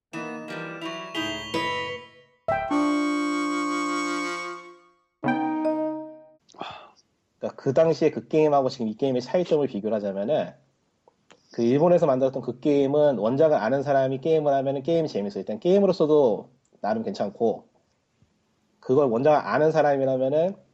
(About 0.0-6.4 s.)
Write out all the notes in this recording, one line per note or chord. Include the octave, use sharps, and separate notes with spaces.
E3 A#3 B3 D#4 E7
E3 F3 G3 A#3
F#3 G3 E4 C#6 F7
C#2 A2 D#4 E4 G#4 B6 F7 G7
F#1 E4 B4 D#5 C#7
D1 E5 G5
F3 D4 C#6
C#3 B3 D#4 G5
D#5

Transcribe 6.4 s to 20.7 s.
그러니까 그 당시에 그 게임하고 지금 이 게임의 차이점을 비교를 하자면은 그 일본에서 만들었던 그 게임은 원작을 아는 사람이 게임을 하면은 게임이 재밌어요. 일단 게임으로서도 나름 괜찮고 그걸 원작을 아는 사람이라면은